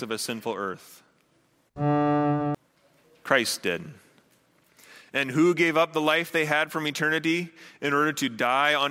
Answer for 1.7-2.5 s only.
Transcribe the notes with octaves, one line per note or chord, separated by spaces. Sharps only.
D3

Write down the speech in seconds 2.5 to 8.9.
Christ did. And who gave up the life they had from eternity in order to die on